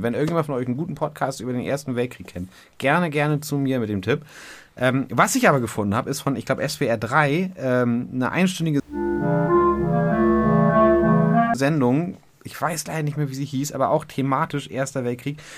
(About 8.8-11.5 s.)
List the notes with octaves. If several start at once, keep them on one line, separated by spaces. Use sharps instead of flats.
C#2 D4
C#3 E3 G3
C#2 F4
C#3 E3 G3
A#3
C#2 A3
C#3 E3 G3
C#2 A3
C#3 E3 G3 A3
A3
A#3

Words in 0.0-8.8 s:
Wenn irgendjemand von euch einen guten Podcast über den Ersten Weltkrieg kennt, gerne, gerne zu mir mit dem Tipp. Ähm, was ich aber gefunden habe, ist von, ich glaube, SWR 3 ähm, eine einstündige